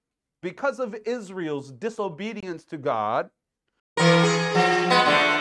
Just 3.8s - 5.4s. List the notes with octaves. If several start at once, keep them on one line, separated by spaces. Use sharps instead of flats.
E3 A#4
G#4
F3
G#3 B3
D3 A3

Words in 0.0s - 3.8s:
because of Israel's disobedience to God,